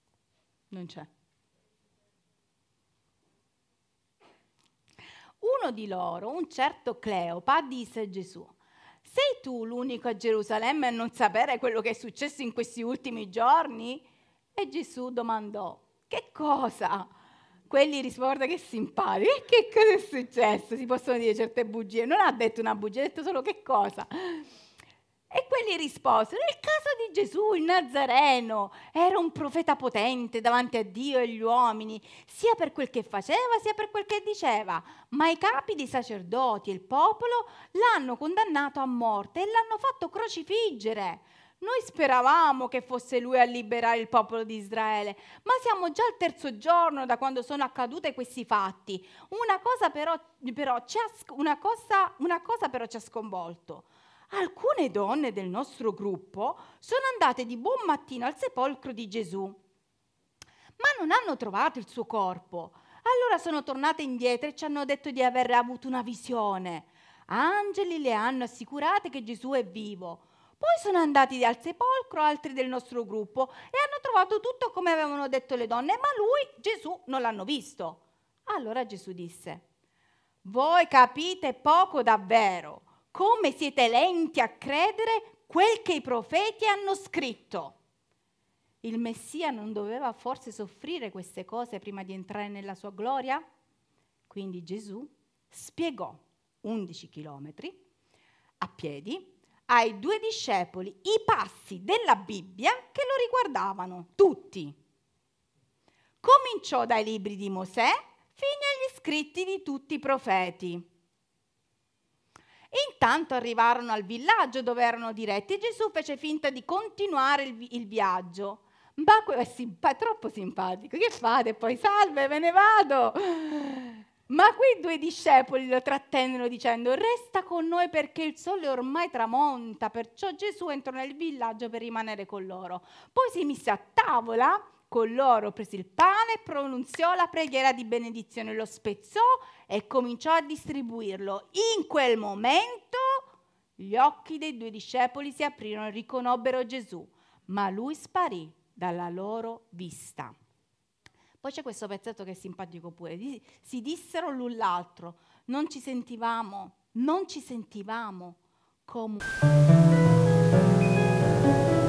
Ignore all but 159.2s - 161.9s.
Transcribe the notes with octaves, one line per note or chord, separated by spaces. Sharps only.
G6
D3
E3
B4
A#2
G#4
B1
D#7
G#4
G#1
C#4
E4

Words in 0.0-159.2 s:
Non c'è. Uno di loro, un certo Cleopa, disse a Gesù, sei tu l'unico a Gerusalemme a non sapere quello che è successo in questi ultimi giorni? E Gesù domandò, che cosa? Quelli rispondono che simpatico. E che cosa è successo? Si possono dire certe bugie. Non ha detto una bugia, ha detto solo che cosa. E quelli risposero, il caso di Gesù, il Nazareno, era un profeta potente davanti a Dio e agli uomini, sia per quel che faceva, sia per quel che diceva. Ma i capi dei sacerdoti e il popolo l'hanno condannato a morte e l'hanno fatto crocifiggere. Noi speravamo che fosse lui a liberare il popolo di Israele, ma siamo già al terzo giorno da quando sono accadute questi fatti. Una cosa però, però, ci, ha, una cosa, una cosa però ci ha sconvolto. Alcune donne del nostro gruppo sono andate di buon mattino al sepolcro di Gesù, ma non hanno trovato il suo corpo. Allora sono tornate indietro e ci hanno detto di aver avuto una visione. Angeli le hanno assicurate che Gesù è vivo. Poi sono andati al sepolcro altri del nostro gruppo e hanno trovato tutto come avevano detto le donne, ma lui, Gesù, non l'hanno visto. Allora Gesù disse, voi capite poco davvero, come siete lenti a credere quel che i profeti hanno scritto. Il Messia non doveva forse soffrire queste cose prima di entrare nella sua gloria? Quindi Gesù spiegò 11 chilometri a piedi ai due discepoli i passi della Bibbia che lo riguardavano, tutti. Cominciò dai libri di Mosè fino agli scritti di tutti i profeti. Intanto arrivarono al villaggio dove erano diretti e Gesù fece finta di continuare il, il viaggio. Ma è, simpa- è troppo simpatico, che fate? Poi salve, me ne vado. Ma quei due discepoli lo trattennero dicendo resta con noi perché il sole ormai tramonta, perciò Gesù entrò nel villaggio per rimanere con loro. Poi si mise a tavola con loro, prese il pane pronunziò la preghiera di benedizione, lo spezzò e cominciò a distribuirlo. In quel momento gli occhi dei due discepoli si aprirono e riconobbero Gesù, ma lui sparì dalla loro vista. Poi c'è questo pezzetto che è simpatico pure. Si dissero l'un l'altro, non ci sentivamo, non ci sentivamo come